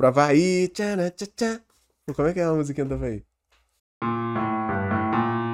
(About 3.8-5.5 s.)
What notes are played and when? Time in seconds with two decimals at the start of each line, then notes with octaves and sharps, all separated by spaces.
4.02 A#2
4.35 A2
4.69 G2
4.91 A2
5.13 A#2